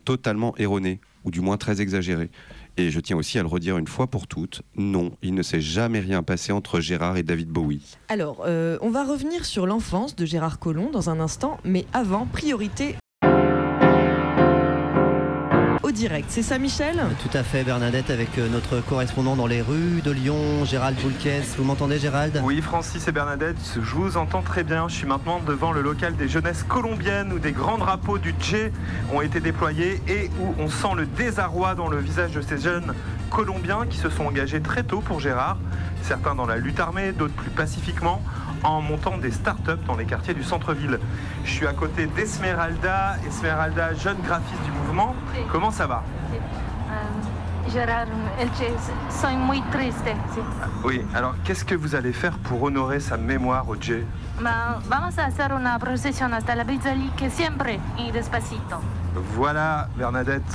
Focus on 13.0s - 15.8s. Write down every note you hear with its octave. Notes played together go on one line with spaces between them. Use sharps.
E2 D3 G3 C4 F4
E2 D3 G3 C4 F4
E2 D3 G3 C4 F4
E2 D3 G3 C4 F4
A1 G2 D3 F3 A#3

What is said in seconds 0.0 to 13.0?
totalement erronées, ou du moins très exagérées. Et je tiens aussi à le redire une fois pour toutes, non, il ne s'est jamais rien passé entre Gérard et David Bowie. Alors, euh, on va revenir sur l'enfance de Gérard Collomb dans un instant, mais avant, priorité